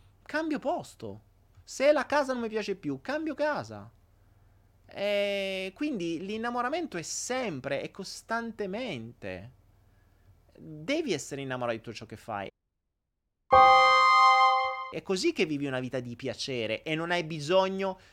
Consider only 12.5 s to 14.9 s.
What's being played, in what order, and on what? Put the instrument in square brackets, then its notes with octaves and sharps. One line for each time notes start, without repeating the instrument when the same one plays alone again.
[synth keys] C5 C#6 [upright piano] G5 [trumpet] C6 [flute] D#6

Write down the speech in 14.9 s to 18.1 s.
È così che vivi una vita di piacere e non hai bisogno